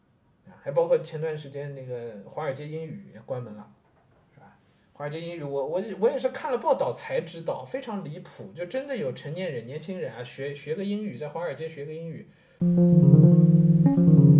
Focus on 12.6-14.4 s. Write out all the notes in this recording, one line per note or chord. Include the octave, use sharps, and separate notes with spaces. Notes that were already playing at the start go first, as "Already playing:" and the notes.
F3
F3
D#3
C#3
D#3
F3
D#3
C#4
F3
D#3
C#3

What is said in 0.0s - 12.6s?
啊，还包括前段时间那个华尔街英语也关门了，是吧？华尔街英语，我我我也是看了报道才知道，非常离谱，就真的有成年人、年轻人啊，学学个英语，在华尔街学个英语。